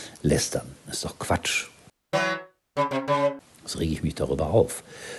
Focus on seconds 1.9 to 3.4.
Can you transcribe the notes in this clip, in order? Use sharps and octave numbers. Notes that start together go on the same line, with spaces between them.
E3 F#3
C#3
C3
C#3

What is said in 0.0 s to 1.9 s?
lästern. Das ist doch Quatsch.